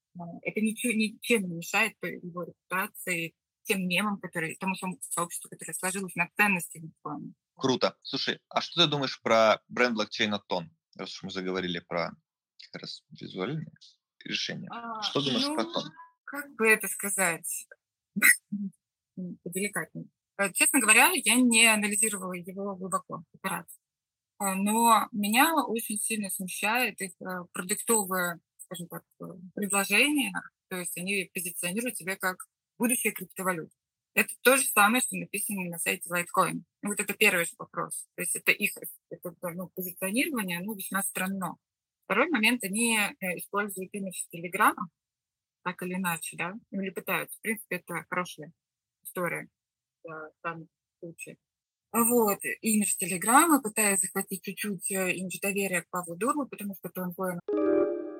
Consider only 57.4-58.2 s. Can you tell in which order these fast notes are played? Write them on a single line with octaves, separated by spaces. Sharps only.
G#4 D#4 D5 G4 F4